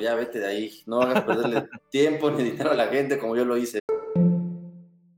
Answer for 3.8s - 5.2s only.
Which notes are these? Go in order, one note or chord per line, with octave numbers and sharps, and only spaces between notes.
A4
F3